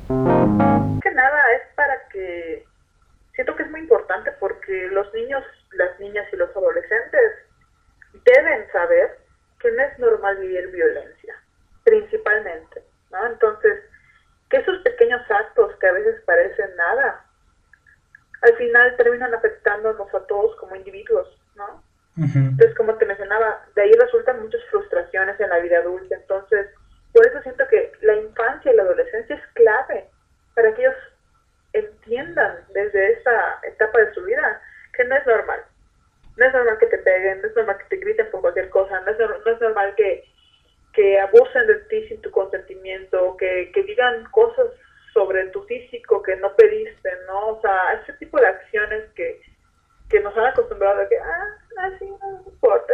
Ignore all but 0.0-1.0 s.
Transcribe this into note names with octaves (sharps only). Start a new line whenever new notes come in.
C3
F3 A#3 D#4
G#2
D#3 A#3 C#4
G#1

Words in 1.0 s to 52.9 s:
que nada es para que siento que es muy importante porque los niños, las niñas y los adolescentes deben saber que no es normal vivir violencia, principalmente, ¿no? Entonces, que esos pequeños actos que a veces parecen nada, al final terminan afectándonos a todos como individuos, ¿no? Entonces, como te mencionaba, de ahí resultan muchas frustraciones en la vida adulta. Entonces, por eso siento que la infancia y la adolescencia es clave para que ellos entiendan desde esa etapa de su vida que no es normal, no es normal que te peguen, no es normal que te griten por cualquier cosa, no es, no es normal que, que abusen de ti sin tu consentimiento, que, que digan cosas sobre tu físico que no pediste, ¿no? O sea, ese tipo de acciones que, que nos han acostumbrado a que, ah, así no importa,